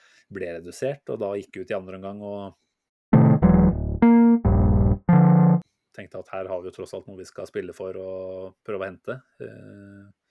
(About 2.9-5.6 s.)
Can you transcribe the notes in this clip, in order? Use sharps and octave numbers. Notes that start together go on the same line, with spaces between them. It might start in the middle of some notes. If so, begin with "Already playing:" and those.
A2 C3 D#3 A3
D#1 E3 F#3 G#3
D1
A#3
D#1 A#1 G2
D3 F3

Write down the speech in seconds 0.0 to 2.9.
ble redusert, og da gikk ut i andre omgang og